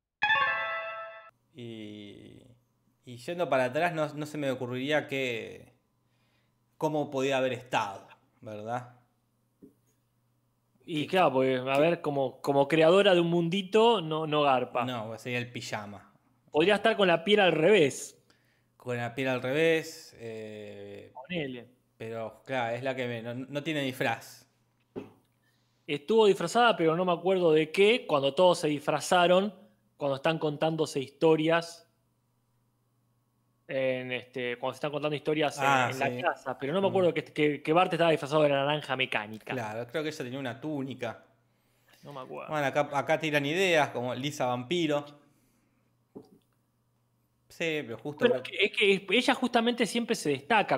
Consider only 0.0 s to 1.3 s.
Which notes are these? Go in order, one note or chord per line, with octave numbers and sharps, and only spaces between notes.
G#5
A5
C#5
C5
E5